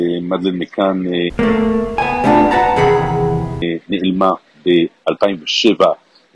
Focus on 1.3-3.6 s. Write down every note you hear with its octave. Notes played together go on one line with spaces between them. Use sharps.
A3 A#3
B3 G#5
G3 A3 B3 C4 D4 F4
B4 F#5 A5 A#5
E2 C3 D#3 G#4 F#5 B5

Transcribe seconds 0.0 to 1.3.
מדלן מקאן